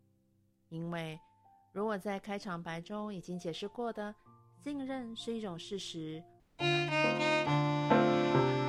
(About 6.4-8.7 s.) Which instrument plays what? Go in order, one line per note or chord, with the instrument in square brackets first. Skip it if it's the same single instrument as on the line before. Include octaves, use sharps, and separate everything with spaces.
[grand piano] D3 [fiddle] F4
[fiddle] D#4
[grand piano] A3 C4 F4
[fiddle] D#4
[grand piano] D3 [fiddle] D4
[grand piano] A3 C4 F4
C3